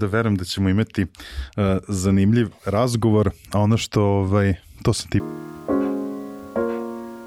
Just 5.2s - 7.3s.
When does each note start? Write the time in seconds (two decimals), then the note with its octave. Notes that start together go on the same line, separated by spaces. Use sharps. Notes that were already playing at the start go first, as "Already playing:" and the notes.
Already playing: D#3 A#3 F4 G#4
5.68 G#3 C#4 F#4 C5
6.56 A#3 F4 A#4 C#5